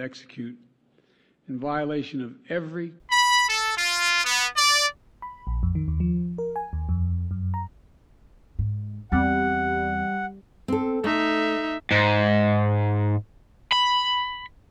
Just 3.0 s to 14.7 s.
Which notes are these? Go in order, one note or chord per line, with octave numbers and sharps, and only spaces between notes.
B5
A4
F4
B3
D5
B5
A#1
F2
D#3
D#2
F3
A#4
G#5
D#2
F2
F#2
A#5
G#2
E2 G3 C4 F#5
C4 A4
A3 D#4 E5
G#2
B5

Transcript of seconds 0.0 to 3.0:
execute in violation of every